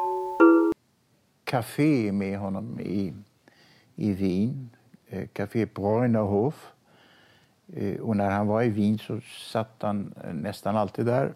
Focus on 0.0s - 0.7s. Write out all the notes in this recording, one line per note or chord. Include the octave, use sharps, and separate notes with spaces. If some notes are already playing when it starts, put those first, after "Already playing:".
Already playing: F#4 C#5 A5
E4 G#4 B4